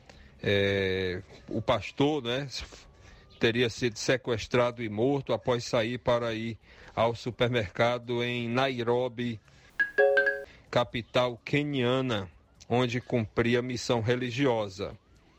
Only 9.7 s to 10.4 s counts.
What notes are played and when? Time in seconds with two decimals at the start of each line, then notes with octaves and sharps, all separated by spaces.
9.80 G#6
9.98 G#4 C#5 F#5 G#6
10.17 G6
10.26 G#6